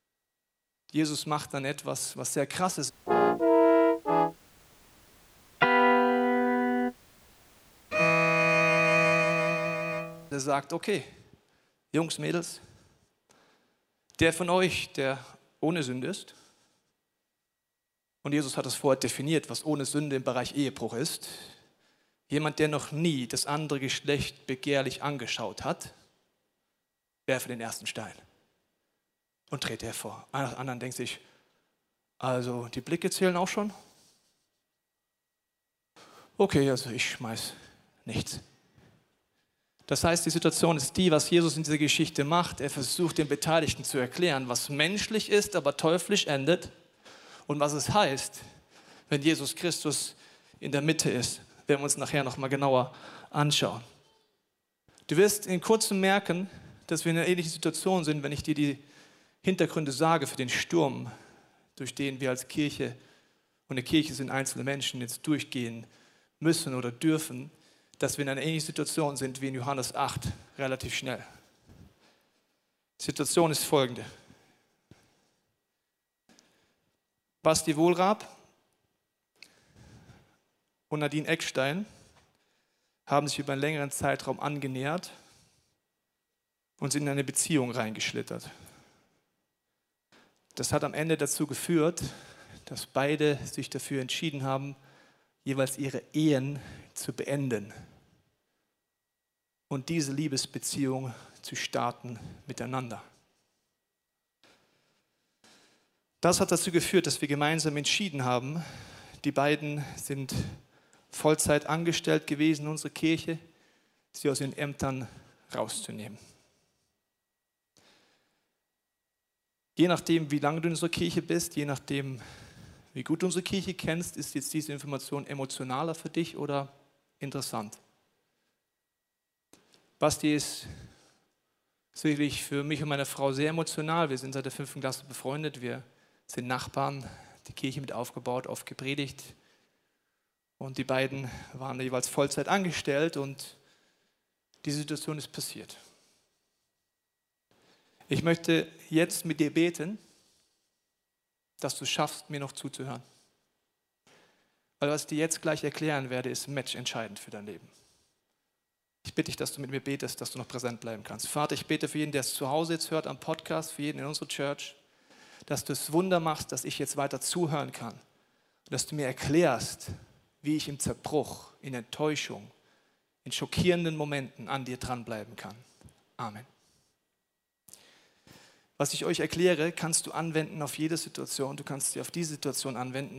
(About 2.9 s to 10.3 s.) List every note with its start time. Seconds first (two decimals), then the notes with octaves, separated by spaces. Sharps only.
3.08 A#1 G2 F4 G#4
3.42 E4 A#4
4.07 E3 D4 G#4
5.62 B3 G4 B4 F5
7.94 E3 D#5